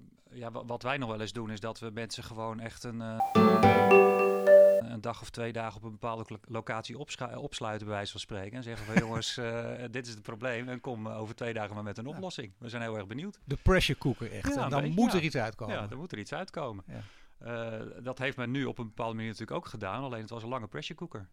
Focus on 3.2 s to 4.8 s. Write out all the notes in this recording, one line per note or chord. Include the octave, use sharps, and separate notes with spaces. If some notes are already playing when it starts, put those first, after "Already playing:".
Already playing: G5
F#3 A3 D6
G3 B3 G5
G4
G4
D5